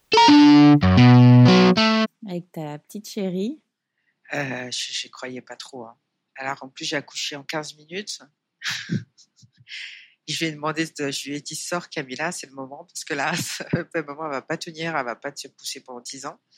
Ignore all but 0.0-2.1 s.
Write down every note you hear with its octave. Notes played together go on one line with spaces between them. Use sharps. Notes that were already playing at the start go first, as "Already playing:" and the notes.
A4 A#5
D3 D4
F#2
B2
F#3 B3
A3